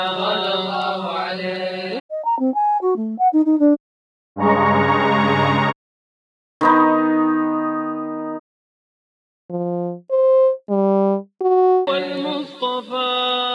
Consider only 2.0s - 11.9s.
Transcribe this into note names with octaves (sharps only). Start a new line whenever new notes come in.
D#5
A#5
C4
G#5
F#4
A3
F#5
D#4
D#4
D4
G2 C#3 G#3 A#5 C#6
D#3 B3 D#4
F3
C5
G3
F#4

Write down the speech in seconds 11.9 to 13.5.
والمصطفى